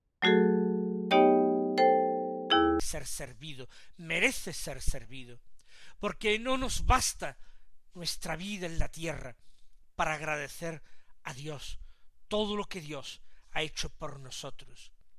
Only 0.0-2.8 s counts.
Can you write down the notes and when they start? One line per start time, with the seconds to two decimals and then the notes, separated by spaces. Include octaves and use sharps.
0.22 F#3 A3 F#4 G#4 A4
1.11 B3 D#4 G4 C#5 D#5 G5
1.78 A4 C5 G5
2.50 D#2 E4 G#4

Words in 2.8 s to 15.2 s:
ser servido, merece ser servido, porque no nos basta nuestra vida en la tierra para agradecer a Dios todo lo que Dios ha hecho por nosotros.